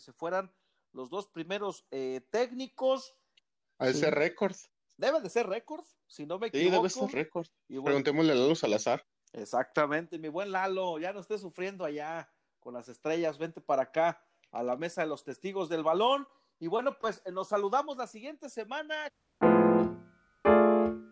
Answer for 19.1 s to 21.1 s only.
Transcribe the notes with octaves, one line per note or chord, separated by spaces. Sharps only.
A2 F3 G#3 B3
A3 F4 G#4 D5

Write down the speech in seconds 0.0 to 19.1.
se fueran los dos primeros eh, técnicos. A ese récord. Debe de ser récord, si no me equivoco. Sí, debe ser récord. Preguntémosle a Lalo Salazar. Exactamente, mi buen Lalo, ya no estés sufriendo allá con las estrellas, vente para acá a la mesa de los testigos del balón. Y bueno, pues eh, nos saludamos la siguiente semana